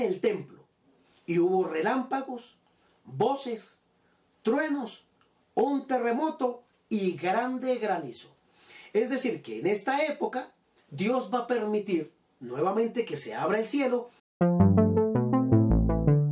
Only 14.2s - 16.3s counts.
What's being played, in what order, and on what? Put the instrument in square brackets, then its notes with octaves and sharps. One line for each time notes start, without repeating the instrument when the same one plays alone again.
[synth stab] F3
G2
A3
A3
B2
C4
A2
A1
E3
D3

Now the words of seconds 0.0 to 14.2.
el templo, y hubo relámpagos, voces, truenos, un terremoto y grande granizo. Es decir, que en esta época Dios va a permitir nuevamente que se abra el cielo